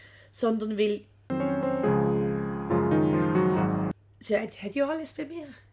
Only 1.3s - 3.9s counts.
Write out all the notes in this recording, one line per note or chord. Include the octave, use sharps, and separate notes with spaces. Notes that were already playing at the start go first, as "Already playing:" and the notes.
Already playing: F2 D#3 F#3 C4 C5
C#4 C#5
C4 C5
C#2 C#3 F3 G#3 G#4
F#2 C#3 F3 G#3 F4
D#3 D#4
F3 F4
F#3 F#4
G#1 G#2 F#3 F#4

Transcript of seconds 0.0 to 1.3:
sondern weil